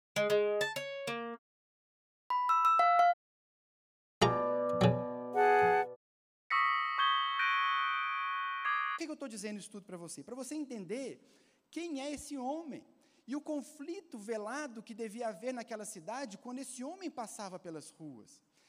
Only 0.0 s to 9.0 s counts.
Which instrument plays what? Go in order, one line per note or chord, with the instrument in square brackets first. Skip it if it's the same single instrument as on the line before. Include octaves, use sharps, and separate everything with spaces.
[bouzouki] G#3
G#3
A5
C#5
A#3
[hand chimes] B5
E6
E6
F5
F5
[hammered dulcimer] B2 D5 [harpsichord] G#3 F4 A#5
[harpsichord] C#3 F#3
[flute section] G#4 F#5 A5
[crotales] C#6 D#6 E6 A#6 B6 C#7
C#6 D#6 G6 G#6 B6 G7
F#6 G6 A#6 D7 D#7
D6 D#6 G#6 C7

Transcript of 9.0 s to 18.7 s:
que eu estou dizendo isso tudo para você? Para você entender quem é esse homem e o conflito velado que devia haver naquela cidade quando esse homem passava pelas ruas.